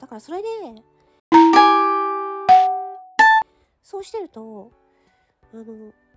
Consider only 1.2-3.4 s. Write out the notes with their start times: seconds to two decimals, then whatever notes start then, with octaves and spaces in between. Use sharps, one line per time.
1.32 E4 A#5
1.53 G4 G#5
2.49 F#5
3.19 A5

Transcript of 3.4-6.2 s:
そうしてると、あの、